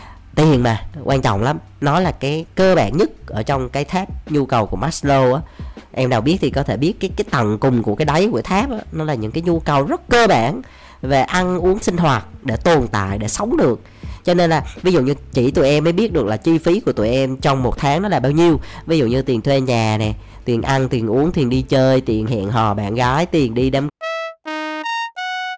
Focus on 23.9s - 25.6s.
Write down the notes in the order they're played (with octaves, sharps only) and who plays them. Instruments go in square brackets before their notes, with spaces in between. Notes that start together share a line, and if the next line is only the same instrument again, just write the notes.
[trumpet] E5
D#4
A#5
F#5